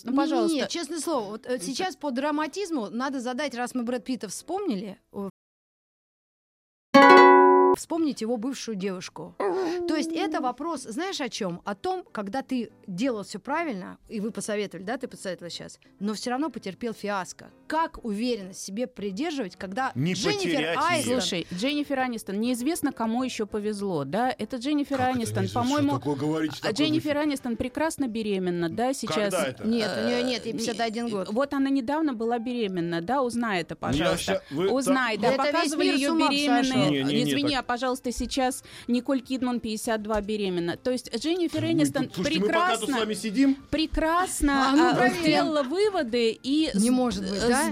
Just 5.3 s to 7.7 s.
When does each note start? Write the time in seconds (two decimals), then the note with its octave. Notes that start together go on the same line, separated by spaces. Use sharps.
6.94 C#4
7.02 B4
7.09 F#4
7.17 B4